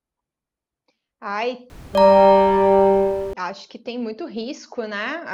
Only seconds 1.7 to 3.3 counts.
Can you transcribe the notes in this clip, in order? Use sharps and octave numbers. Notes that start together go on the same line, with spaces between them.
G3 D5 A#5